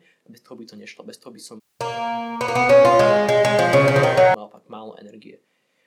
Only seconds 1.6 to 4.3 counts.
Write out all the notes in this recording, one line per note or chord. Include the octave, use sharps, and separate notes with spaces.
A#3
B3
A#3
B3
C#4
F4
G#3
G#3
G#3
F3
C#3
C#3
F3
D#3
F#3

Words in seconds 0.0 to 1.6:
a bez toho by to nešlo, bez toho by som